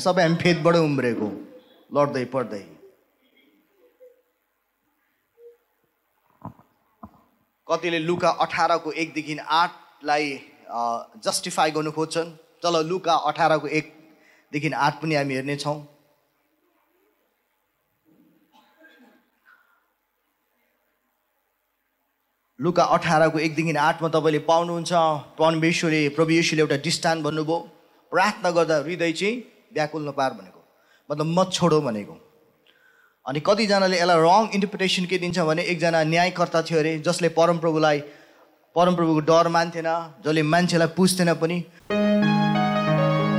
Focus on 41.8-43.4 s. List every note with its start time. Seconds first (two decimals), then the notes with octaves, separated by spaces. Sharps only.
41.90 G#3 D#5
42.22 D#3 G#5
42.55 D#4 F#5
42.75 D#5
42.87 D#3
42.98 C#5
43.19 G#3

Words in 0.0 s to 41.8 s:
सबै हामी फेदबाट उम्रेको। लड्दै पढ्दै। कतिले लुका अठारको एकदेखि आठलाई जस्टिफाई गर्नु खोज्छन्। चल लुका अठारको एकदेखि आठ पनि हामी हेर्नेछौँ लुका अठारको एकदेखि आठमा तपाईँले पाउनुहुन्छ। परमेश्वरले प्रभु एउटा डिस्टान भन्नुभयो। प्रार्थना गर्दा हृदय चाहिँ व्याकुल नपार भनेको। मतलब मत छोडो भनेको। अनि कतिजनाले यसलाई रङ इन्टरप्रिटेसन के दिन्छ भने एकजना न्यायकर्ता थियो अरे जसले परमप्रभुलाई परमप्रभुको डर मान्थेन जसले मान्छेलाई पुज्थेन पनि।